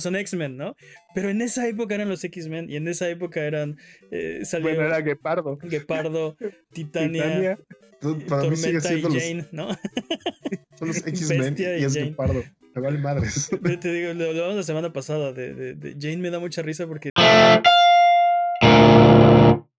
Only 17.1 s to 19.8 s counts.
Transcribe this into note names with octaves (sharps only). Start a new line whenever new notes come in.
F3 A3
F5
D2 A#2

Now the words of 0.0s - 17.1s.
son X-Men, ¿no? Pero en esa época eran los X-Men y en esa época eran. Eh, salió bueno, era Gepardo. Gepardo, Titania, Tormenta y Jane, ¿no? Son los X-Men y es Gepardo. Me vale madres. Te digo, lo hablamos la semana pasada de, de, Jane me da mucha risa porque